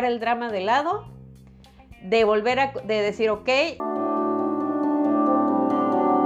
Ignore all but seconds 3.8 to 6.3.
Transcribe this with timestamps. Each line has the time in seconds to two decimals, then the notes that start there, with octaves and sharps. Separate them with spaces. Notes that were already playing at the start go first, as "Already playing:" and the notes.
Already playing: A3 D4 F#4
3.96 A2
4.17 F#4
4.39 D#3
4.60 D4
4.83 D4
5.04 A2
5.26 C4
5.48 G3
5.70 D3
5.92 F#3